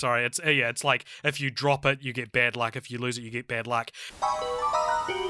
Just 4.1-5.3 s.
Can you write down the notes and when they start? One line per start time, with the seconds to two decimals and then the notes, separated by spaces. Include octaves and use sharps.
4.22 D#5 G5 G#5 B5 C#6 E6
4.39 B4 C#6
4.59 A5 D6
4.73 D#5 F5 A#5 B5 D#6 E6
4.88 A#5 B5 F#6
5.08 F#4 G4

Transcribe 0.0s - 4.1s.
Sorry, it's uh, yeah. It's like if you drop it, you get bad luck. If you lose it, you get bad luck.